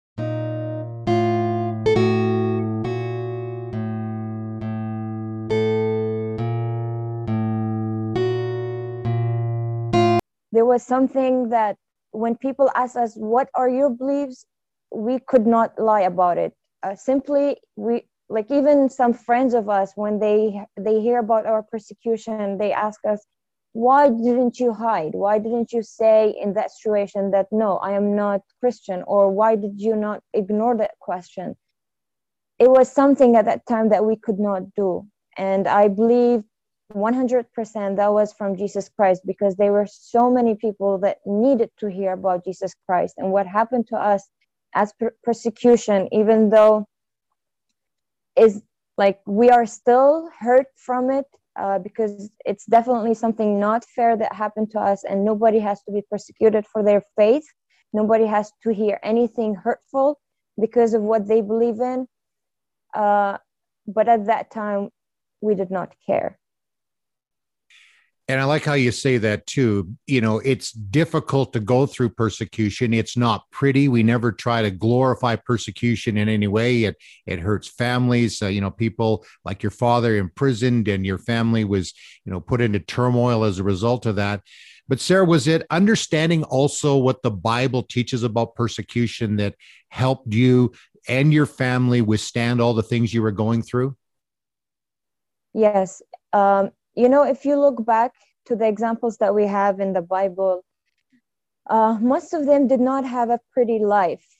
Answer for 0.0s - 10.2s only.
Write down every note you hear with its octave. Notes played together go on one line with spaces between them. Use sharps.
A#2 D#4
A2 F4
A4
A2 F#4
A#2 F#4
A2
A2
A2 A4
A#2
A2
A#2 F#4
A#2
A2 F4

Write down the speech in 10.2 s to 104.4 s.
There was something that when people ask us, What are your beliefs? we could not lie about it. Uh, simply, we like even some friends of us when they they hear about our persecution they ask us why didn't you hide why didn't you say in that situation that no i am not christian or why did you not ignore that question it was something at that time that we could not do and i believe 100% that was from Jesus Christ because there were so many people that needed to hear about Jesus Christ and what happened to us as per- persecution, even though is like we are still hurt from it uh, because it's definitely something not fair that happened to us, and nobody has to be persecuted for their faith. Nobody has to hear anything hurtful because of what they believe in. Uh, but at that time, we did not care. And I like how you say that too. You know, it's difficult to go through persecution. It's not pretty. We never try to glorify persecution in any way. It it hurts families. Uh, you know, people like your father imprisoned, and your family was, you know, put into turmoil as a result of that. But Sarah, was it understanding also what the Bible teaches about persecution that helped you and your family withstand all the things you were going through? Yes. Um, you know, if you look back to the examples that we have in the Bible, uh, most of them did not have a pretty life.